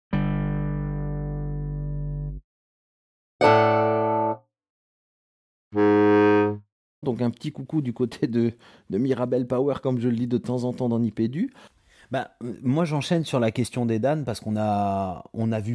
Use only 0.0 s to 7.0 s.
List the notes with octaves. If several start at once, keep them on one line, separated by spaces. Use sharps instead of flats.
G1 D3 G3
A2 A4 D5 F#5
G#2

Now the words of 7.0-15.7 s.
Donc un petit coucou du côté de, de Mirabel Power, comme je le dis de temps en temps dans Nipédu. Bah, euh, moi j'enchaîne sur la question des Dan parce qu'on a on a vu